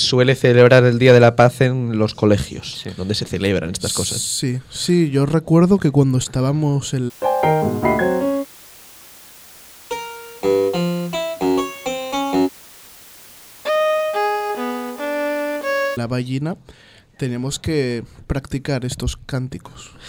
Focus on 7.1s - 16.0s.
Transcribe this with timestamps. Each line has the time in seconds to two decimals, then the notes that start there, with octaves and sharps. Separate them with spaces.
7.22 C5 D5 G5 G#5
7.43 D#3 A#4 D#5 G5 C7
7.62 G#2 B2
7.82 D2 A#2 G4 D#5 B5 C7
7.99 F#3 C4 G#6
8.21 C#4
9.91 A#4
10.43 G2
10.74 F3
11.13 E4
11.41 F#2
11.58 C#5
11.86 C4
12.13 C#4
12.33 F#2
13.65 D#5
14.13 G#4
14.57 B3
14.98 D4
15.63 C#5